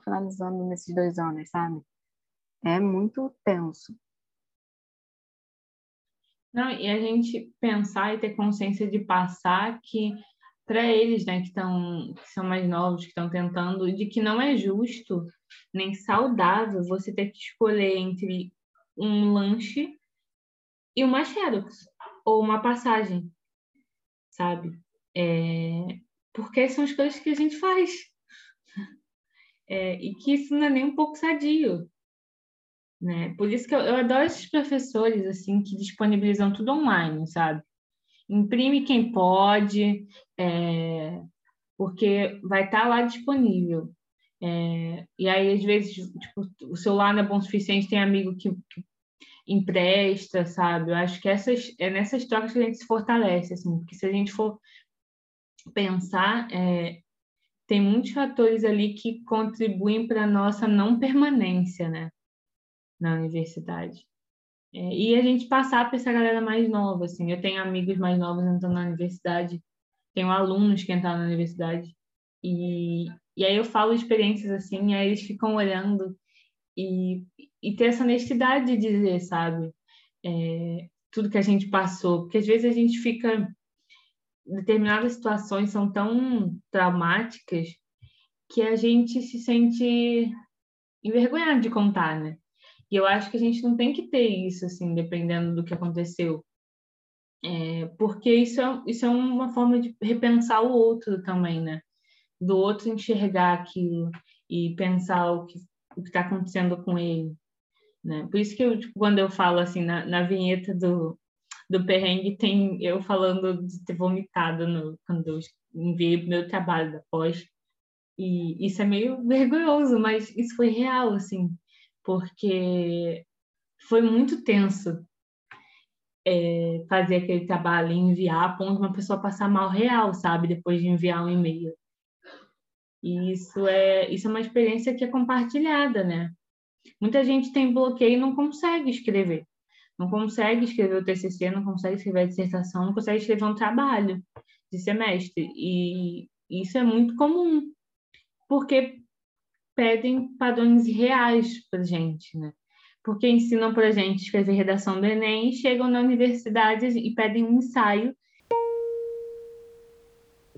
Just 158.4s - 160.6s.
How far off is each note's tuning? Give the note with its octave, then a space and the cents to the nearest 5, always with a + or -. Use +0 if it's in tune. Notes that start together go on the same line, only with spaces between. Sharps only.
A#4 -5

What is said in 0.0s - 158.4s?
finalizando nesses dois anos, sabe? É muito tenso. Não, e a gente pensar e ter consciência de passar que para eles, né, que estão que são mais novos, que estão tentando, de que não é justo nem saudável você ter que escolher entre um lanche e uma Xerox ou uma passagem, sabe? É, porque são as coisas que a gente faz. É, e que isso não é nem um pouco sadio. Né? Por isso que eu, eu adoro esses professores assim que disponibilizam tudo online, sabe? Imprime quem pode, é, porque vai estar tá lá disponível. É, e aí, às vezes, tipo, o celular não é bom o suficiente, tem amigo que, que empresta, sabe? Eu acho que essas, é nessas trocas que a gente se fortalece, assim, porque se a gente for pensar, é, tem muitos fatores ali que contribuem para a nossa não permanência, né, na universidade. É, e a gente passar para essa galera mais nova, assim. Eu tenho amigos mais novos entrando na universidade, tenho alunos que entraram na universidade, e, e aí eu falo experiências assim, e aí eles ficam olhando e, e ter essa honestidade de dizer, sabe? É, tudo que a gente passou, porque às vezes a gente fica. Determinadas situações são tão traumáticas que a gente se sente envergonhado de contar, né? E eu acho que a gente não tem que ter isso, assim, dependendo do que aconteceu. É, porque isso é, isso é uma forma de repensar o outro também, né? Do outro enxergar aquilo e pensar o que o está acontecendo com ele. Né? Por isso que eu, tipo, quando eu falo assim, na, na vinheta do, do perrengue, tem eu falando de ter vomitado no, quando eu enviei meu trabalho da pós. E isso é meio vergonhoso, mas isso foi real, assim porque foi muito tenso é, fazer aquele trabalho enviar a ponto de uma pessoa passar mal real, sabe? Depois de enviar um e-mail. E isso é, isso é uma experiência que é compartilhada, né? Muita gente tem bloqueio e não consegue escrever. Não consegue escrever o TCC, não consegue escrever a dissertação, não consegue escrever um trabalho de semestre. E isso é muito comum, porque pedem padrões reais para gente, né? Porque ensinam para a gente escrever redação do Enem, chegam na universidade e pedem um ensaio.